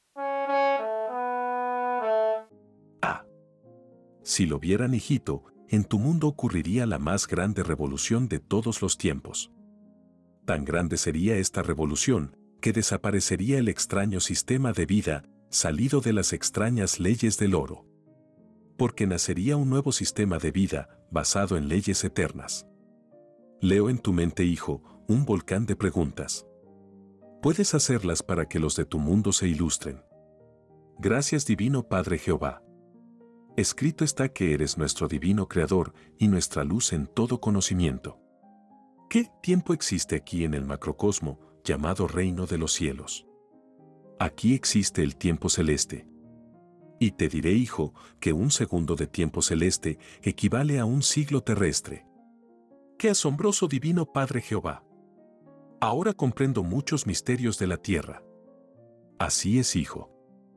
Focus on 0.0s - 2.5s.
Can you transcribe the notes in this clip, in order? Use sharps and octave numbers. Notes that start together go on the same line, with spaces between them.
C#4
C#4
A3
B3
A3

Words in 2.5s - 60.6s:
Ah. Si lo vieran, hijito, en tu mundo ocurriría la más grande revolución de todos los tiempos. Tan grande sería esta revolución que desaparecería el extraño sistema de vida salido de las extrañas leyes del oro. Porque nacería un nuevo sistema de vida basado en leyes eternas. Leo en tu mente, hijo, un volcán de preguntas. Puedes hacerlas para que los de tu mundo se ilustren. Gracias Divino Padre Jehová. Escrito está que eres nuestro divino Creador y nuestra luz en todo conocimiento. ¿Qué tiempo existe aquí en el macrocosmo llamado reino de los cielos? Aquí existe el tiempo celeste. Y te diré, hijo, que un segundo de tiempo celeste equivale a un siglo terrestre. ¡Qué asombroso divino Padre Jehová! Ahora comprendo muchos misterios de la tierra. Así es, hijo.